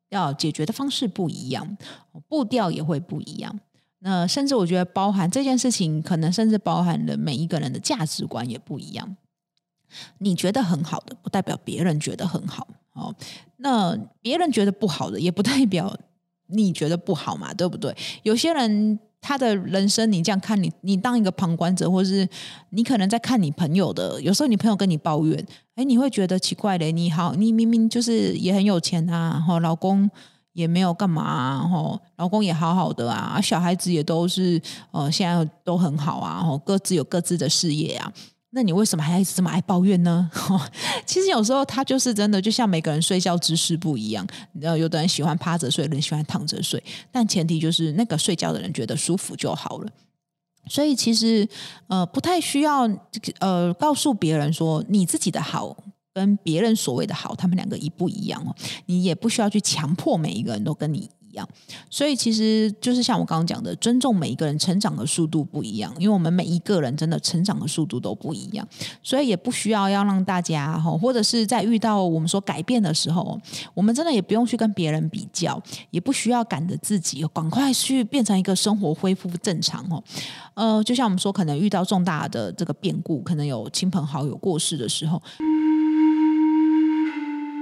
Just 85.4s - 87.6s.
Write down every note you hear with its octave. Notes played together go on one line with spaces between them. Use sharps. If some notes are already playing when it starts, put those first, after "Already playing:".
Already playing: D#4
D4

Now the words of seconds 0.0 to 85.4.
要解决的方式不一样，步调也会不一样。那甚至我觉得，包含这件事情，可能甚至包含了每一个人的价值观也不一样。你觉得很好的，不代表别人觉得很好。哦，那别人觉得不好的，也不代表你觉得不好嘛，对不对？有些人。他的人生，你这样看你，你当一个旁观者，或是你可能在看你朋友的。有时候你朋友跟你抱怨，哎，你会觉得奇怪的。你好，你明明就是也很有钱啊，然后老公也没有干嘛，然后老公也好好的啊，小孩子也都是呃，现在都很好啊，然后各自有各自的事业啊。那你为什么还要一直这么爱抱怨呢？其实有时候他就是真的，就像每个人睡觉姿势不一样，呃，有的人喜欢趴着睡，有人喜欢躺着睡，但前提就是那个睡觉的人觉得舒服就好了。所以其实呃，不太需要呃告诉别人说你自己的好跟别人所谓的好，他们两个一不一样哦。你也不需要去强迫每一个人都跟你。所以其实就是像我刚刚讲的，尊重每一个人成长的速度不一样，因为我们每一个人真的成长的速度都不一样，所以也不需要要让大家哈，或者是在遇到我们说改变的时候，我们真的也不用去跟别人比较，也不需要赶着自己赶快去变成一个生活恢复正常哦。呃，就像我们说，可能遇到重大的这个变故，可能有亲朋好友过世的时候。